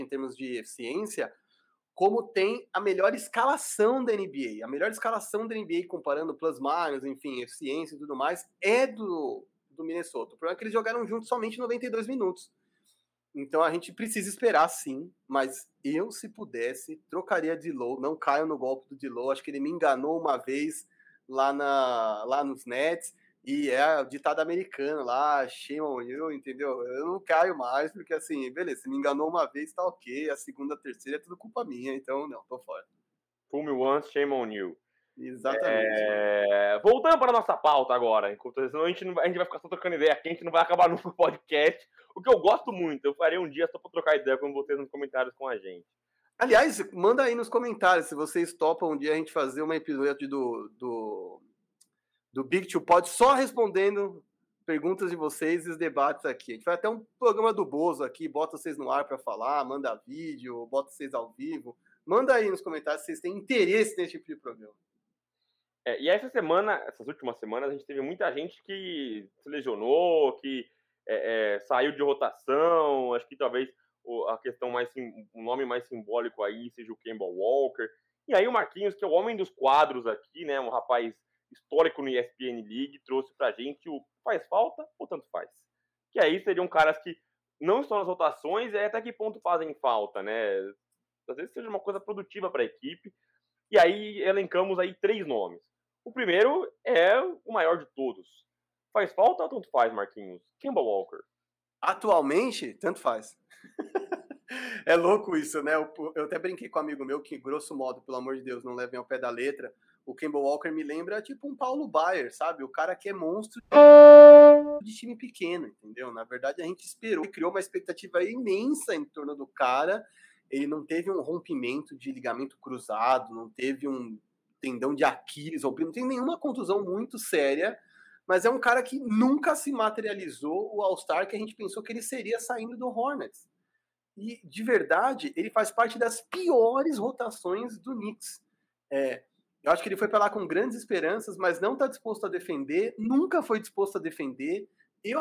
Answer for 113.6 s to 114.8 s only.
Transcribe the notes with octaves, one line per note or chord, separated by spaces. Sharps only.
D4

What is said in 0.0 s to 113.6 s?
em termos de eficiência, como tem a melhor escalação da NBA. A melhor escalação da NBA, comparando plus-minus, enfim, eficiência e tudo mais, é do, do Minnesota. O problema é que eles jogaram juntos somente 92 minutos. Então a gente precisa esperar sim, mas eu, se pudesse, trocaria de low, não caio no golpe do Dilow, acho que ele me enganou uma vez lá, na, lá nos Nets, e é ditado americano lá, shame on you, entendeu? Eu não caio mais, porque assim, beleza, se me enganou uma vez, tá ok, a segunda, a terceira é tudo culpa minha, então não, tô fora. Fool me once, shame on you. Exatamente. É... Voltando para a nossa pauta agora, enquanto senão a gente, não, a gente vai ficar só trocando ideia aqui, a gente não vai acabar no podcast. O que eu gosto muito, eu farei um dia só para trocar ideia com vocês nos comentários com a gente. Aliás, manda aí nos comentários se vocês topam um dia a gente fazer uma episódio do, do, do Big Two Pod só respondendo perguntas de vocês e os debates aqui. A gente vai até um programa do Bozo aqui, bota vocês no ar para falar, manda vídeo, bota vocês ao vivo. Manda aí nos comentários se vocês têm interesse nesse tipo de programa. É, e essa semana, essas últimas semanas, a gente teve muita gente que se lesionou, que é, é, saiu de rotação. Acho que talvez a questão mais o nome mais simbólico aí seja o Campbell Walker. E aí o Marquinhos, que é o homem dos quadros aqui, né, um rapaz histórico no ESPN League, trouxe pra gente o faz falta ou tanto faz. Que aí seriam caras que não estão nas rotações e até que ponto fazem falta, né? Às vezes seja uma coisa produtiva para a equipe. E aí elencamos aí três nomes. O primeiro é o maior de todos. Faz falta ou tanto faz, Marquinhos? Kemba Walker. Atualmente, tanto faz. é louco isso, né? Eu, eu, até brinquei com um amigo meu que, grosso modo, pelo amor de Deus, não levem ao pé da letra. O Kemba Walker me lembra tipo um Paulo Baier, sabe? O cara que é monstro